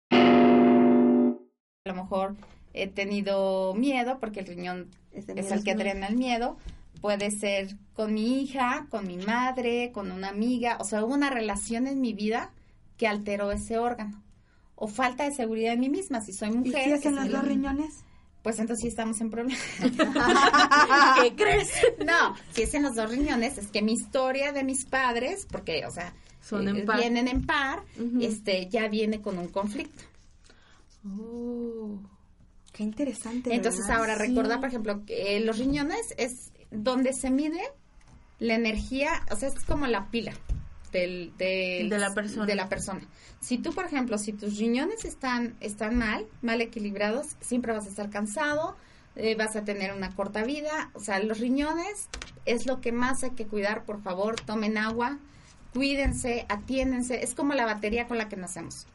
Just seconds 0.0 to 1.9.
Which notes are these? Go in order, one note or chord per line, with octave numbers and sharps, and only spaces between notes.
B3 D4 F4 F#4 G#4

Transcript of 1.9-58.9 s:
lo mejor he tenido miedo porque el riñón es, el que drena el miedo. Puede ser con mi hija, con mi madre, con una amiga, o sea, hubo una relación en mi vida que alteró ese órgano. O falta de seguridad en mí misma, si soy mujer. ¿Y si hacen los dos riñones? Pues entonces sí estamos en problemas. ¿Qué crees? No, si es en los dos riñones, es que mi historia de mis padres, porque, o sea, Son en eh, vienen en par, este, ya viene con un conflicto. Oh, qué interesante. Entonces ahora recuerda, por ejemplo, que los riñones es donde se mide la energía, o sea, es como la pila de, la persona. de la persona. Si tú, por ejemplo, si tus riñones están, están mal, mal equilibrados, siempre vas a estar cansado, eh, vas a tener una corta vida. O sea, los riñones es lo que más hay que cuidar. Por favor, tomen agua, cuídense, atiéndense. Es como la batería con la que nacemos.